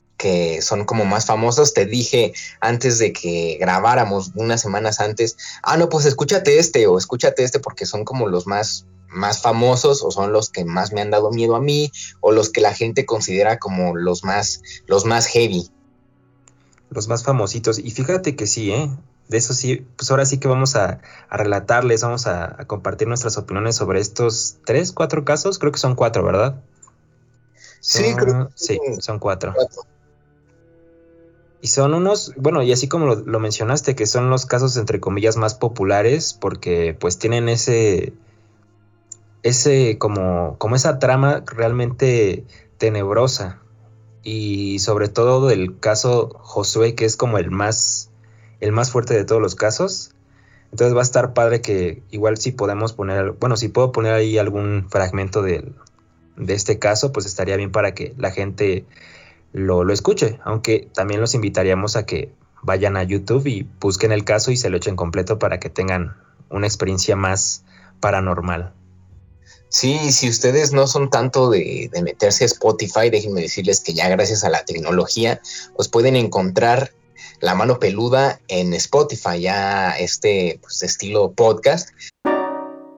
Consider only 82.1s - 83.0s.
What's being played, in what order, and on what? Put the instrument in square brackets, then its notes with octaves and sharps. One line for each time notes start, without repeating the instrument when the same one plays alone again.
[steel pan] C#4 D#4 F#4 D5 A#5 D6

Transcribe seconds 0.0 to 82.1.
que son como más famosos. Te dije antes de que grabáramos, unas semanas antes, ah, no, pues escúchate este o escúchate este porque son como los más más famosos o son los que más me han dado miedo a mí o los que la gente considera como los más los más heavy. Los más famositos y fíjate que sí, ¿eh? De eso sí, pues ahora sí que vamos a, relatarles, vamos a, compartir nuestras opiniones sobre estos tres, cuatro casos. Creo que son cuatro, ¿verdad? sí, creo sí, son cuatro. Y son unos, bueno, y así como lo, mencionaste, que son los casos entre comillas más populares, porque pues tienen ese, ese, como, como esa trama realmente tenebrosa. Y sobre todo del caso Josué, que es como el más el más fuerte de todos los casos. Entonces va a estar padre que igual si podemos poner, bueno, si puedo poner ahí algún fragmento de, este caso, pues estaría bien para que la gente lo, lo, escuche. Aunque también los invitaríamos a que vayan a YouTube y busquen el caso y se lo echen completo para que tengan una experiencia más paranormal. Sí, si ustedes no son tanto de, de meterse a Spotify, déjenme decirles que ya gracias a la tecnología, pues pueden encontrar la Mano Peluda en Spotify, ya este pues, estilo podcast.